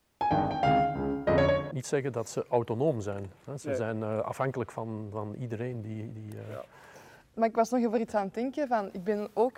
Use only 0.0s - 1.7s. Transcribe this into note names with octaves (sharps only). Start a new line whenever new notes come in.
G#5
G#1 G2 D#3 G5
G5
C#2 C3 D#3 F5
C#2 C#3
G1 F2 C#3 D#5
C#5
C#5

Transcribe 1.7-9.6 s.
niet zeggen dat ze autonoom zijn. hè. Ze Nee. zijn eh, afhankelijk van, van iedereen die... die eh, Ja. Maar ik was nog over iets aan het denken. Van, ik, ben ook,